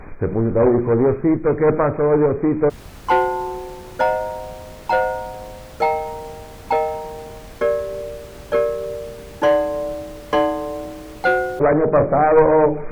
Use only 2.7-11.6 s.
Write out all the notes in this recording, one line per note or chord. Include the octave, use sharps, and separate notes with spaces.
F#4 C5 F#5 A5 C6
C5 D#5 F#5 A#5
C5 D#5 F#5 A#5
A#4 D#5 G5 A#5
A#4 D#5 G5 A#5
G4 A#4 D5
G4 A#4 D5
D#4 A4 D5 F#5 C6
D#4 A4 D5 F#5 C6
F#4 C5 F#5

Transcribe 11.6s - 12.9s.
El año pasado